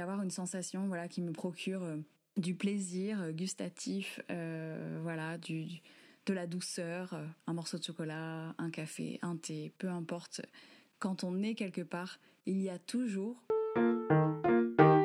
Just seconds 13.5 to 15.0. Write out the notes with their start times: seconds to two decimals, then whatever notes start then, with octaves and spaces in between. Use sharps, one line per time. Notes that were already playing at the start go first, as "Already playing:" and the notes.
Already playing: A4
13.76 A#3 F4
14.10 D#3
14.44 A#3 F4
14.79 D#3 G4